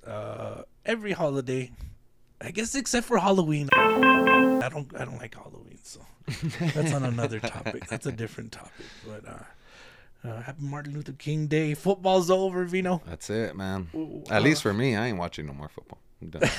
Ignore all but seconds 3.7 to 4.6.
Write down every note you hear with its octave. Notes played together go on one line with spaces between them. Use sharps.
C5
A3 A4
C4
C5
A3
C5
C4